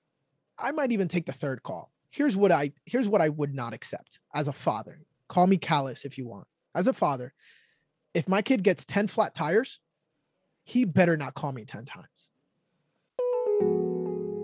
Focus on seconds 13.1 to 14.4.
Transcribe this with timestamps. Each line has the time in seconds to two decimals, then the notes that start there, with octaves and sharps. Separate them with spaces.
13.19 B4
13.33 A4
13.46 G#4
13.60 G#2 F3 G#3 B3 F#4
14.06 G#4